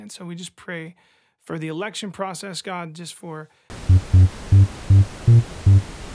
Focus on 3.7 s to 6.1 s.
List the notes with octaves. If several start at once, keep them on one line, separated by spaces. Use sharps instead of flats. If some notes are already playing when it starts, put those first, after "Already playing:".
F#2
F#2
G2
G2
A#2
G2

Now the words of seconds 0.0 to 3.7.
And so we just pray for the election process, God, just for